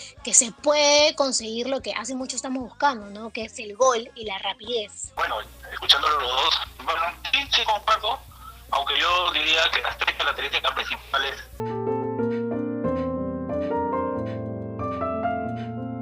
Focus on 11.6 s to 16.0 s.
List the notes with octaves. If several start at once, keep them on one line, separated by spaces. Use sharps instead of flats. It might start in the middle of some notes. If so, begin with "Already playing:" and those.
Already playing: A#2 A4
G4
C4 A4
A4
A#2 A#3 A#4
C4 D4 D5
E2 C4 C5
G3
F2 D4 D5
A#4 A#5
G3
C5 C6
A2
G3
F2 D5 D6
E5 E6
A3
F5 F6
A#2
C4